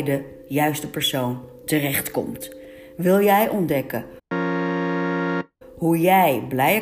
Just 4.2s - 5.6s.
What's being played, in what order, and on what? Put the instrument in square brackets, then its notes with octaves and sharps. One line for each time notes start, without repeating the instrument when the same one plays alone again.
[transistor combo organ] F3 C#4 A#4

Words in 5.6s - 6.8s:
hoe jij blijer